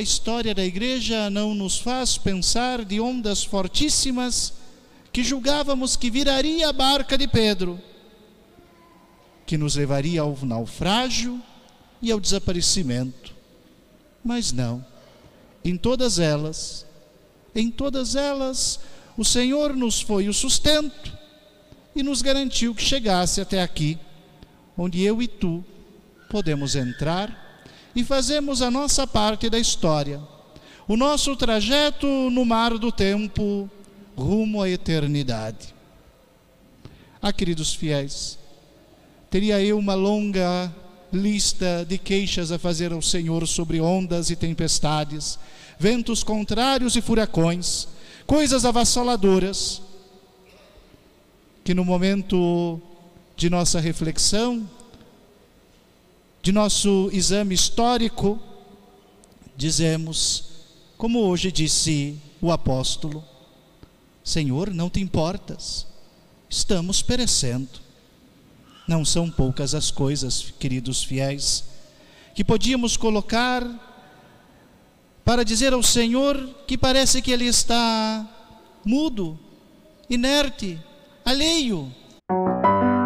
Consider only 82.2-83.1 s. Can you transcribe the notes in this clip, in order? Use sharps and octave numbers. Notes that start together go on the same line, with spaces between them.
F#3
B1
G2 B5
B3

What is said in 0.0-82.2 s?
história da igreja não nos faz pensar de ondas fortíssimas que julgávamos que viraria a barca de Pedro, que nos levaria ao naufrágio e ao desaparecimento. Mas não, em todas elas, em todas elas, o Senhor nos foi o sustento e nos garantiu que chegasse até aqui, onde eu e tu podemos entrar e fazemos a nossa parte da história. O nosso trajeto no mar do tempo rumo à eternidade. Ah, queridos fiéis, teria eu uma longa lista de queixas a fazer ao Senhor sobre ondas e tempestades, ventos contrários e furacões, coisas avassaladoras, que no momento de nossa reflexão, de nosso exame histórico, dizemos, como hoje disse o apóstolo, Senhor, não te importas, estamos perecendo. Não são poucas as coisas, queridos fiéis, que podíamos colocar para dizer ao Senhor que parece que Ele está mudo, inerte, alheio,